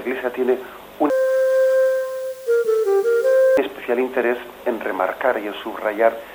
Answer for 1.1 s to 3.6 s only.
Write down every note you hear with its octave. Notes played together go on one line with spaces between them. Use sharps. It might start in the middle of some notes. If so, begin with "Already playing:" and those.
Already playing: C5
A#4
A4
G4
A#4
C5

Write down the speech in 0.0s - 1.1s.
Iglesia tiene un